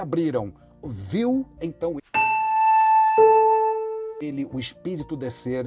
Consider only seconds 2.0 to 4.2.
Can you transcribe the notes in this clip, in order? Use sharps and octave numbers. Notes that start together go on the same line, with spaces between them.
A5 E7
A4